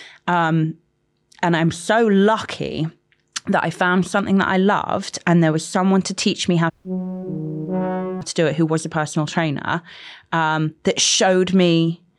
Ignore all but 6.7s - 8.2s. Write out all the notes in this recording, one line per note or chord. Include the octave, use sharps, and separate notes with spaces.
F#3
D#3
F#3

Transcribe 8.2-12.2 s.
to do it who was a personal trainer um, that showed me